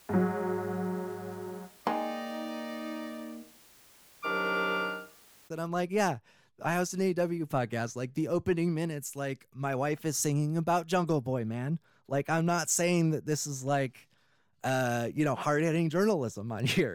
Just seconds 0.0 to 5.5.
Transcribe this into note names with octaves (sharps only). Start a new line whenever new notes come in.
G#2 F#3
G#3 A#3 D#4 D5 G5
C2 D#3 F#3 D4 D6 F6